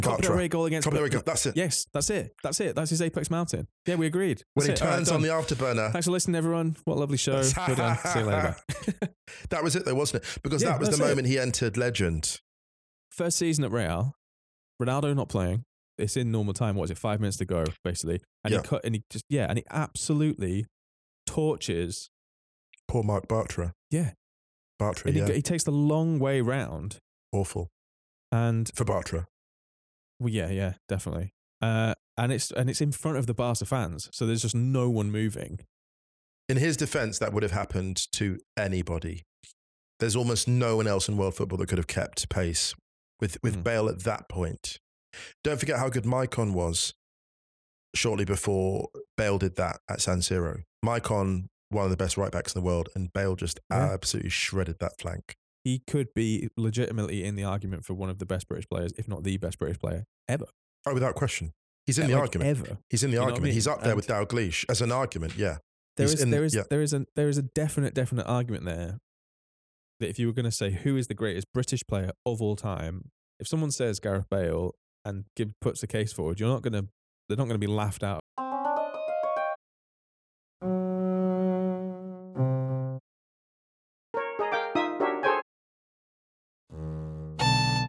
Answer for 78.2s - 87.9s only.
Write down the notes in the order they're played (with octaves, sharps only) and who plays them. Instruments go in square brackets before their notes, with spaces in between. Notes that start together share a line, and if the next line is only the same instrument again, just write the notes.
[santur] C4
C#4
D4
D#5
D#6
F5
C#5
G5
[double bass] F#3
C3
[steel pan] A#4 C#5
G#4 D#5 A#5
A#4 F5 G5 D6
D#4 F4 E5 D#6
D4 F#4 G4 A#4 C#5 E5
G#4 A4 C5 C#5 G5 G#5
[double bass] D#2
[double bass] B1 D3 [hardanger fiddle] A5